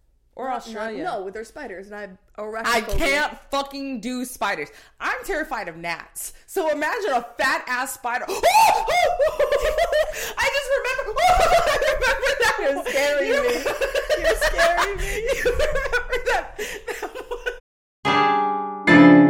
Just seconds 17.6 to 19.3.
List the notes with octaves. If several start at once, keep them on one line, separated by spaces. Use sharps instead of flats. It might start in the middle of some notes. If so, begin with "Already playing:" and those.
G3 D4 G#4
C#3 F3 D4 E4 B4 A6 C7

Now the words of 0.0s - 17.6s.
or Not- Australia. no, with their spiders, and I I can't fucking do spiders. I'm terrified of gnats. So imagine a fat ass spider. I just remember. I remember that. You're scaring me. You're scaring me. You remember that, that